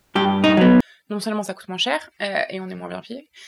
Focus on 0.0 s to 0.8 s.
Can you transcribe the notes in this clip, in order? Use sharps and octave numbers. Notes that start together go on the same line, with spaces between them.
G2 G4
D#4
F#3 B3